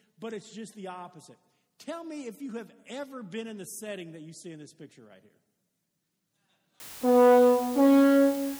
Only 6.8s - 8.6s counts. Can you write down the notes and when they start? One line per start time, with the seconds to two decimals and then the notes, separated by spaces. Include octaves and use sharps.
7.04 B3
7.77 C#4